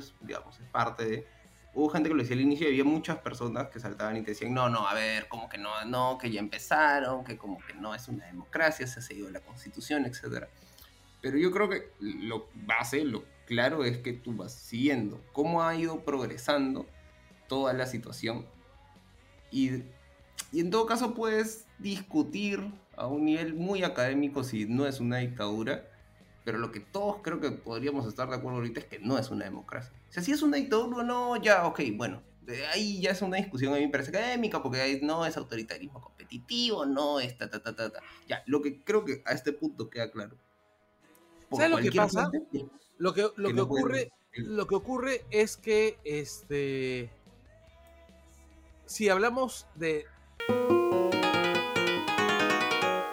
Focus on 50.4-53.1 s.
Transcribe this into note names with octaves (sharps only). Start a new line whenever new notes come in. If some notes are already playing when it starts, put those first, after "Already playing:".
Already playing: A#4
B3
F4
F#3
D#4 A#4
G#4
F3 A#4
B4
B3 B4
F3 A#4
B4
D#4
G#4
G#3 F#4
F4
B3 D#4
F#4
B3 B4
A#4
F#3 G#4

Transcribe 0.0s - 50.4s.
es, digamos, es parte de... Hubo gente que lo decía al inicio y había muchas personas que saltaban y te decían, no, no, a ver, como que no, no, que ya empezaron, que como que no es una democracia, se ha seguido la constitución, etc. Pero yo creo que lo base, lo claro es que tú vas siguiendo cómo ha ido progresando toda la situación y, y en todo caso puedes discutir a un nivel muy académico si no es una dictadura, pero lo que todos creo que podríamos estar de acuerdo ahorita es que no es una democracia. O sea, si es una dictadura o no, ya, ok, bueno, ahí ya es una discusión a mí me parece académica, porque ahí no es autoritarismo competitivo, no es ta, ta, ta, ta, ta. Ya, lo que creo que a este punto queda claro. ¿Sabes lo que pasa? Lo que, lo que ocurre, lo que ocurre es que este si hablamos de